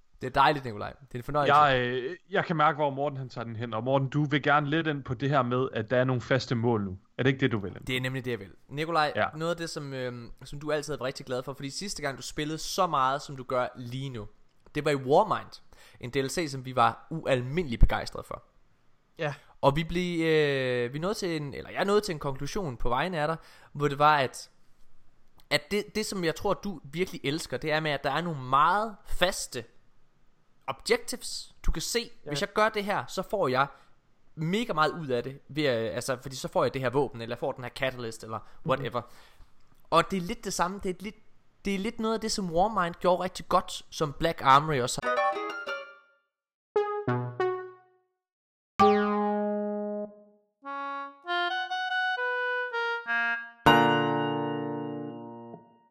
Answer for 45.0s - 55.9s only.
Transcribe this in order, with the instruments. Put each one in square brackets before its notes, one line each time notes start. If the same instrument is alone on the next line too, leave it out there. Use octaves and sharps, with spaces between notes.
[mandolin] B3 B4 D#5
D5 G5 C#6 E6
E4 G#4
F6
C#5 D5 F6
[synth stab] G#4
B2
F#4
[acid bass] G#3 [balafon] G#4 G5 D6
[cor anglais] C#4
F4
F#5
F#5
F#5
B4
A#4
A#3
[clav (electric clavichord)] A#2 [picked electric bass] D3 [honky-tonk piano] A#5 F#6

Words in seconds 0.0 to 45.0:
Det er dejligt, Nikolaj. Det er en fornøjelse. Jeg, øh, jeg kan mærke, hvor Morten han tager den hen. Og Morten, du vil gerne lidt ind på det her med, at der er nogle faste mål nu. Er det ikke det, du vil? Det er nemlig det, jeg vil. Nikolaj, ja. Noget af det, som, øh, som du altid har været rigtig glad for, fordi sidste gang du spillede så meget, som du gør lige nu, det var i Warmind. En DLC, som vi var ualmindeligt begejstrede for. ja. Og vi blev, øh, vi nåede til en, eller jeg nåede til en konklusion på vegne af dig, hvor det var, at, at det, det, som jeg tror, du virkelig elsker, det er med, at der er nogle meget faste objectives. Du kan se, ja. hvis jeg gør det her, så får jeg mega meget ud af det, ved at, altså, fordi så får jeg det her våben, eller jeg får den her catalyst, eller whatever. Mm-hmm. Og det er lidt det samme, det er lidt, det er lidt noget af det, som Warmind gjorde rigtig godt, som Black Armory også